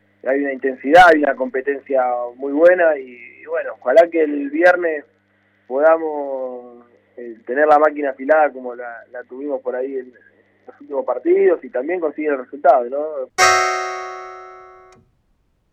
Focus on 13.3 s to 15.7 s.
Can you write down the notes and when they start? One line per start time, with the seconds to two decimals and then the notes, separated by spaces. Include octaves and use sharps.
13.39 F#4 C5 C#5 D#5 E5